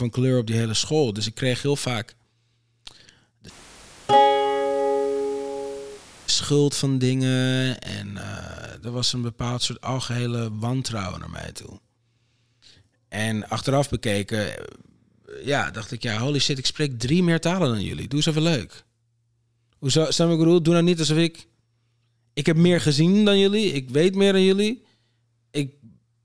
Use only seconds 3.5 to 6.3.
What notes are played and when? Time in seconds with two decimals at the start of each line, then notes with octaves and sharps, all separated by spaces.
4.09 C#4 G#4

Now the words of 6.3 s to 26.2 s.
schuld van dingen. En uh, er was een bepaald soort algehele wantrouwen naar mij toe. En achteraf bekeken, ja, dacht ik, ja, holy shit, ik spreek drie meer talen dan jullie. Doe eens even leuk. Hoezo, snap ik bedoel? Doe nou niet alsof ik... Ik heb meer gezien dan jullie. Ik weet meer dan jullie. Ik